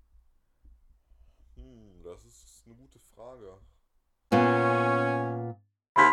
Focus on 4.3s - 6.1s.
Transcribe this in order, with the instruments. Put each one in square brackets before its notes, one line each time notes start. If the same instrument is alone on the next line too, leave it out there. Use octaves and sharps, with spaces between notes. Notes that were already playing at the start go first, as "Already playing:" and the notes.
[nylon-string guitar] A#2 B3 F4 [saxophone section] C#4
[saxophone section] D#2 C3 A#3 [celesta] B5 C6 B6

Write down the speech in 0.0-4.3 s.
Hm, das ist eine gute Frage.